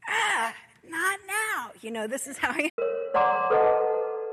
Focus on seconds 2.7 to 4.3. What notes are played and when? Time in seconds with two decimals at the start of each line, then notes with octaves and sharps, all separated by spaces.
2.78 A#4 C#5
3.14 C#5 D5 F#5 A#5 C6 D6
3.50 A4 B4 C5 D#5 F#5 A5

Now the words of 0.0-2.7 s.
ah, not now. You know, this is how I